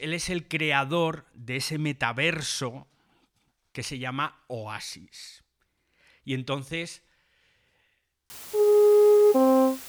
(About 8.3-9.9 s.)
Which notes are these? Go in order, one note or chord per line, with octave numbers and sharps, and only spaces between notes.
G#4
C4